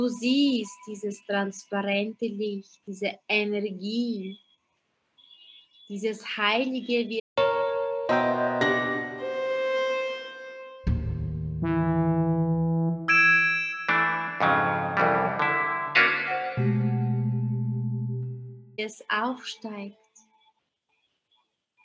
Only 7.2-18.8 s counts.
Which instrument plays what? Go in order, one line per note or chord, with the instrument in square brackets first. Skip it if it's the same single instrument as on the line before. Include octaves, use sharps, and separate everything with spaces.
[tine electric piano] A#4 [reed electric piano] C#5 [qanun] A5
[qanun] B2 [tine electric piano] C5 E5 G5 [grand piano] D#5 A#5
[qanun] D4 F#5 [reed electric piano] G4 [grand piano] A#6
[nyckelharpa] C5
[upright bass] D#2 A2
[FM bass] E3
[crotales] E6 G#6 D7 E7
[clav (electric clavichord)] E3 A3 D4
F2 G#2 C#3 F#3
C2 F2 E3 G3
D3 E4
A#3 C#4 D4 F#4 B4 F5
[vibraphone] C5 F#5
[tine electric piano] B2 [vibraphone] G#3 A3 G4